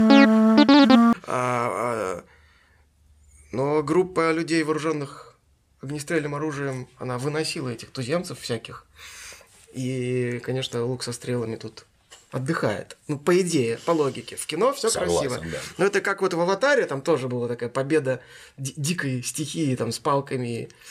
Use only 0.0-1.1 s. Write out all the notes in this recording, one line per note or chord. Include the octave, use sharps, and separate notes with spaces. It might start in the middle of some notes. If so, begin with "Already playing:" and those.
Already playing: A3
C#4
D4
C#4
D4
C#4
A3
A#3 C4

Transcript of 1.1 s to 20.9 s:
А, а, но группа людей, вооруженных огнестрельным оружием, она выносила этих туземцев всяких. И, конечно, лук со стрелами тут отдыхает. Ну, по идее, по логике. В кино все красиво. Да. Но это как вот в аватаре, там тоже была такая победа дикой стихии там, с палками